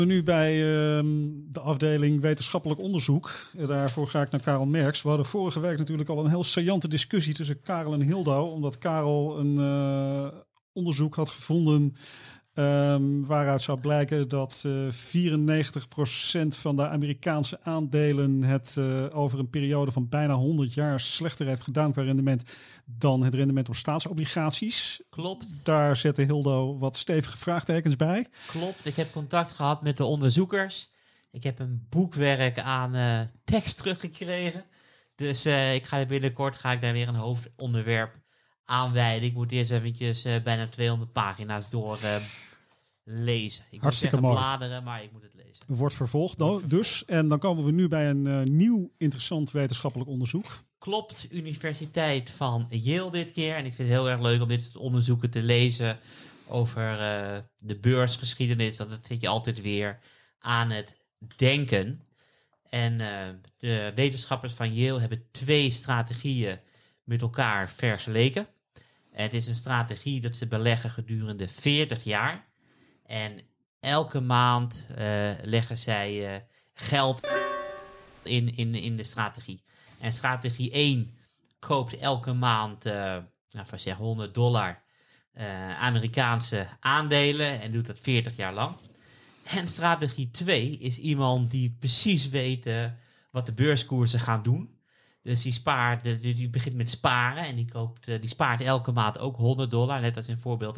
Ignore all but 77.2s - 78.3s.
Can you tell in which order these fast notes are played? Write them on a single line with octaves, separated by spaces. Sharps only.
D5 C#5 C4 F#4 G4